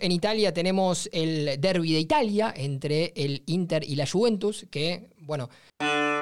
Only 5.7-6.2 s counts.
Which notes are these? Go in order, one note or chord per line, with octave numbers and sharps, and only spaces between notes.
D3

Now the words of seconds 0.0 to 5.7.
En Italia tenemos el derby de Italia entre el Inter y la Juventus, que, bueno,